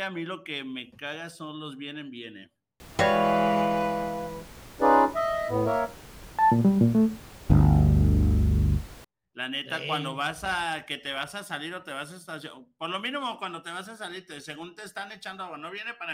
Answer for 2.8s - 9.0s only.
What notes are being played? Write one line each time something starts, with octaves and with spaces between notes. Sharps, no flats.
E3 G3 G#3 F#4 B4 C#5 F5
C#4 D#4 F4 G#4 B4 D5
D#5 E5
A2 B3
A#3 A#4 C#5 E5
A5
A#2
G3
A#2
A3
G1 D2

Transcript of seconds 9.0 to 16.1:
La neta, Sí. cuando vas a, que te vas a salir o te vas a estacionar, por lo mínimo cuando te vas a salir, te- según te están echando agua, no viene para